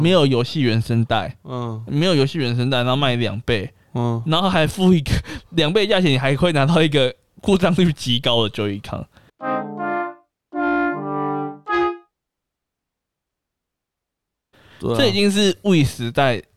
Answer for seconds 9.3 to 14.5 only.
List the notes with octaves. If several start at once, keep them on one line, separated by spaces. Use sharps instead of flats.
D3 G#3 C4 D#4
D4 F4
D4 F4
D3 G3
F4 G#4